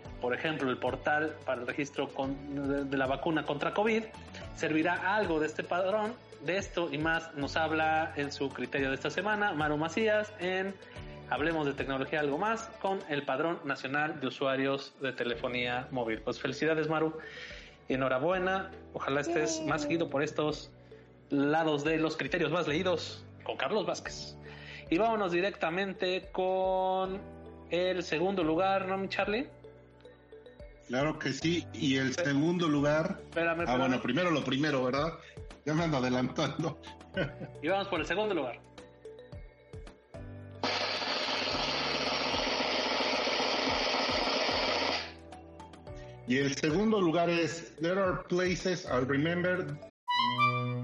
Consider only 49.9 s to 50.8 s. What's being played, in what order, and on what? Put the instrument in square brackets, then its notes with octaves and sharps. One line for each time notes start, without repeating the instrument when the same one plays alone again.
[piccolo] B5
[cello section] B2 [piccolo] C6
[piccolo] D6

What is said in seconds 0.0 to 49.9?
por ejemplo, el portal para el registro de, de la vacuna contra COVID, servirá algo de este padrón de esto y más nos habla en su criterio de esta semana Maru Macías en Hablemos de tecnología algo más con el Padrón Nacional de Usuarios de Telefonía Móvil. Pues felicidades Maru y enhorabuena. Ojalá estés más seguido por estos lados de los criterios más leídos con Carlos Vázquez. Y vámonos directamente con el segundo lugar, ¿no, mi Charlie? Claro que sí. Y el segundo lugar. Espérame, Ah, bueno, primero lo primero, ¿verdad? Ya me ando adelantando. y vamos por el segundo lugar. Y el segundo lugar es There Are Places I'll Remember